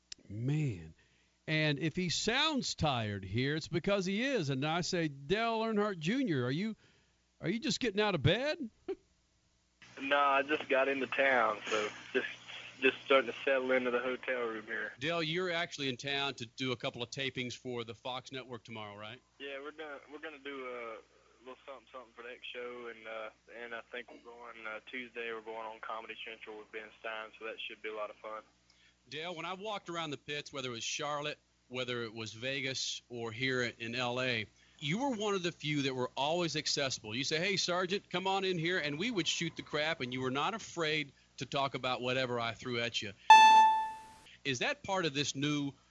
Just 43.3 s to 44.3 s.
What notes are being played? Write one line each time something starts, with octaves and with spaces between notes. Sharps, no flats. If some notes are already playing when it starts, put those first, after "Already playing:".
Already playing: A5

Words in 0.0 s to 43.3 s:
Man. And if he sounds tired here, it's because he is. And I say, Dale Earnhardt Jr., are you are you just getting out of bed? no, I just got into town, so just just starting to settle into the hotel room here. Dale, you're actually in town to do a couple of tapings for the Fox Network tomorrow, right? Yeah, we're gonna we're gonna do a little something something for that show, and uh, and I think we're going uh, Tuesday. We're going on Comedy Central with Ben Stein, so that should be a lot of fun. Dale, when I walked around the pits, whether it was Charlotte, whether it was Vegas, or here in L.A. You were one of the few that were always accessible. You say, "Hey, Sergeant, come on in here," and we would shoot the crap, and you were not afraid to talk about whatever I threw at you.